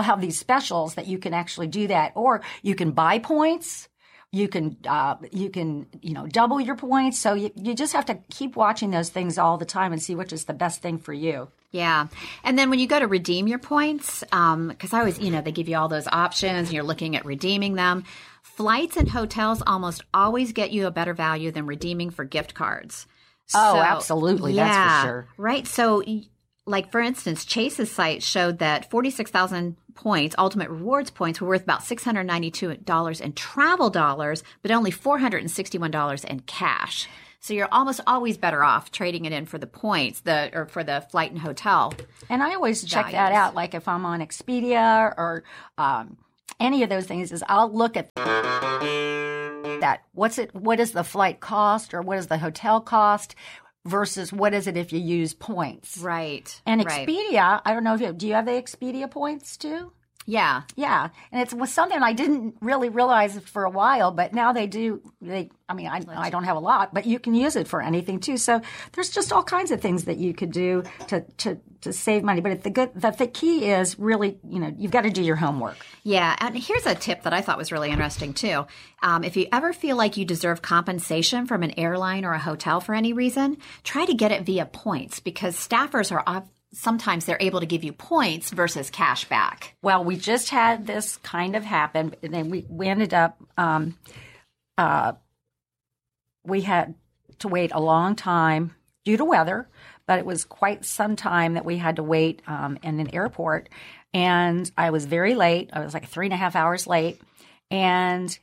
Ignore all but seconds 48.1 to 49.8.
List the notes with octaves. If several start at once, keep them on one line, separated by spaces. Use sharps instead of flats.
B2
A2
B2
C3
D3
D3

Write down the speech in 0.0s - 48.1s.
have these specials that you can actually do that, or you can buy points. You can, uh, you can, you know, double your points. So you, you just have to keep watching those things all the time and see which is the best thing for you. Yeah. And then when you go to redeem your points, because I always, you know, they give you all those options and you're looking at redeeming them. Flights and hotels almost always get you a better value than redeeming for gift cards. Oh, absolutely. That's for yeah, sure. Right. So, like for instance, Chase's site showed that 46,000 points, ultimate rewards points, were worth about $692 in travel dollars, but only $461 in cash. So you're almost always better off trading it in for the points, the or for the flight and hotel. And I always check that out. Like if I'm on Expedia or, um, any of those things is I'll look at